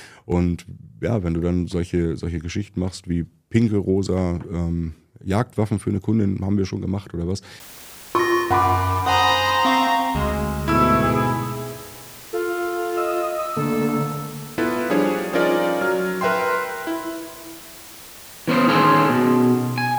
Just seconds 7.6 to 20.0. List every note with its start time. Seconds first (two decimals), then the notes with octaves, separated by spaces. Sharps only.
8.15 F4 C#6 A#6
8.51 F#2 F#5 B5 D6
9.06 C5 F#5 G#5 A#5 B5 D#6
9.65 C4 F5 C#6
10.15 D2 G#3
10.68 G#2 B2 A3 E4 E6
11.03 G#4
12.33 F4 A4
12.97 D#5 E6
13.56 D3 A3 A#3 A4
14.58 B3 E4 F4 A4 B4
14.90 F3 G3 D4 G#4 C#5
15.33 F3 C#4 D#4 F4 A#4 D5
15.81 F#3 F6
16.21 A#4 B4 E5 G5 C6
16.87 E4
18.48 E3 B3 C#4 C5
18.68 D#3 C#4 G#4 A4 A#5 C6
19.09 B2
19.78 G#5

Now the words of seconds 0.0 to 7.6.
Und ja, wenn du dann solche, solche Geschichten machst wie pinke, rosa, ähm, Jagdwaffen für eine Kundin haben wir schon gemacht oder was.